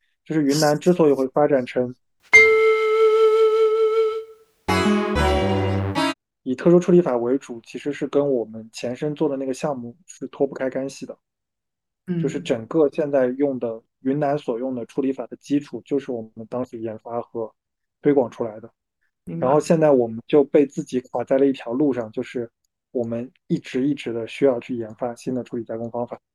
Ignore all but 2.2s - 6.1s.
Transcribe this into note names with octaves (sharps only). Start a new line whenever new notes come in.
A4 C7
F#2 E4 F#4 G#4
G#3
D2 F#3 E4 B4
G2
C#4 D#4 E4